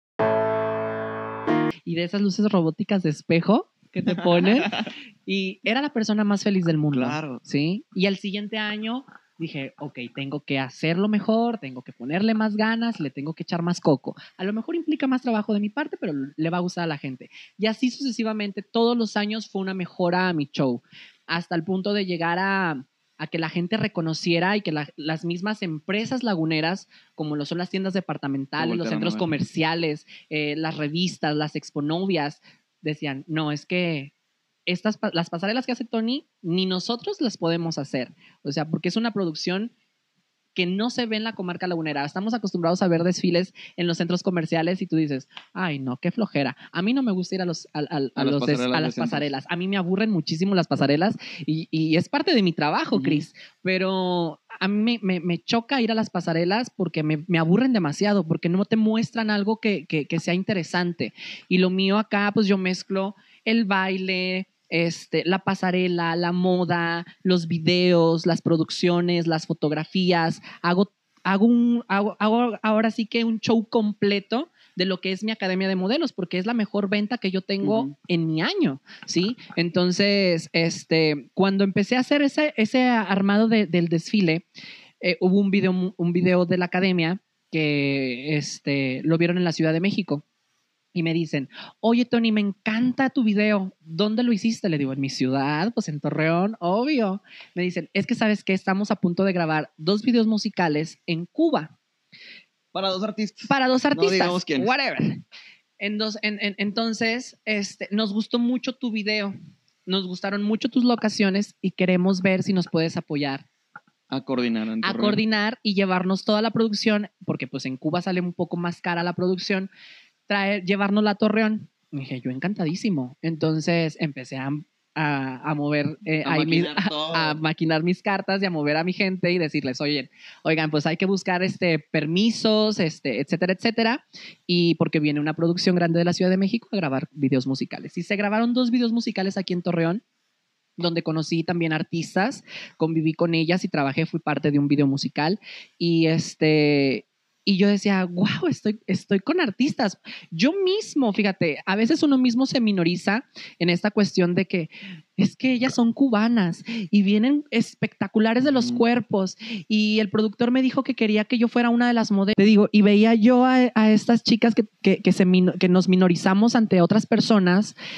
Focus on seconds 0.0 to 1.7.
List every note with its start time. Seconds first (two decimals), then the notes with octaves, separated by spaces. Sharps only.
0.19 A1 A2 A3
1.47 D#3 A#3 F4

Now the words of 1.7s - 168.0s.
Y de esas luces robóticas de espejo que te ponen. y era la persona más feliz del mundo. Claro. ¿Sí? Y al siguiente año dije, ok, tengo que hacerlo mejor, tengo que ponerle más ganas, le tengo que echar más coco. A lo mejor implica más trabajo de mi parte, pero le va a gustar a la gente. Y así sucesivamente, todos los años fue una mejora a mi show, hasta el punto de llegar a, a que la gente reconociera y que la- las mismas empresas laguneras, como lo son las tiendas departamentales, los centros comerciales, eh, las revistas, las exponovias, decían, no, es que estas, las pasarelas que hace Tony, ni nosotros las podemos hacer. O sea, porque es una producción que no se ve en la comarca lagunera. Estamos acostumbrados a ver desfiles en los centros comerciales y tú dices, ay, no, qué flojera. A mí no me gusta ir a, los, a, A los pasarelas las pasarelas. A mí me aburren muchísimo las pasarelas y, y es parte de mi trabajo, Ujú. Chris. Pero a mí me, me- me choca ir a las pasarelas porque me, me aburren demasiado, porque no te muestran algo que, que- que sea interesante. Y lo mío acá, pues yo mezclo el baile, este, la pasarela, la moda, los videos, las producciones, las fotografías. Hago, hago, un, hago, hago ahora sí que un show completo de lo que es mi academia de modelos, porque es la mejor venta que yo tengo en mi año, ¿sí? Entonces, este, cuando empecé a hacer ese, ese armado de- del desfile, eh, hubo un video, un video de la academia que este, lo vieron en la Ciudad de México y me dicen, oye Tony, me encanta tu video, ¿dónde lo hiciste? Le digo, en mi ciudad, pues en Torreón, obvio. Me dicen, es que sabes que estamos a punto de grabar dos videos musicales en Cuba Para dos artistas. para dos artistas. digamos quiénes. Whatever. En dos- en- en- entonces, este, nos gustó mucho tu video, nos gustaron mucho tus locaciones y queremos ver si nos puedes apoyar A coordinar. en a coordinar y llevarnos toda la producción, porque pues en Cuba sale un poco más cara la producción, traer, llevarnos la Torreón. Y dije, yo encantadísimo. Entonces empecé a, a- a mover, eh, A mis- maquinar todo. a maquinar mis cartas y a mover a mi gente y decirles, oye, oigan, pues hay que buscar este, permisos, este, etcétera, etcétera. Y porque viene una producción grande de la Ciudad de México a grabar videos musicales. Y se grabaron dos videos musicales aquí en Torreón donde conocí también artistas, conviví con ellas y trabajé, fui parte de un video musical y este y yo decía, wow, estoy, estoy con artistas. Yo mismo, fíjate, a veces uno mismo se minoriza en esta cuestión de que es que ellas son cubanas y vienen espectaculares de los cuerpos. Y el productor me dijo que quería que yo fuera una de las modelos. Te digo, y veía yo a, a estas chicas que, que, que se que nos minorizamos ante otras personas